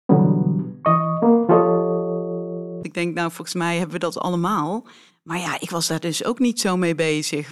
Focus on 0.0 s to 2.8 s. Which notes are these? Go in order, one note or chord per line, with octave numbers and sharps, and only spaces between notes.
B2 D3 E3 F#3 G3 B3
E3 D#5 C#6
A#3 B3
F3 F4 G4 A4 C#5 D#5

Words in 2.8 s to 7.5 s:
Ik denk, nou, volgens mij hebben we dat allemaal. Maar ja, ik was daar dus ook niet zo mee bezig.